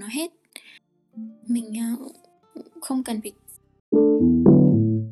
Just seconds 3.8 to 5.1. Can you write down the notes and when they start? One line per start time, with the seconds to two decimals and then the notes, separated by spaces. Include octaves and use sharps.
3.92 A3 D4 A4
4.19 E2
4.46 D3 F#3 B3 E4
4.72 A2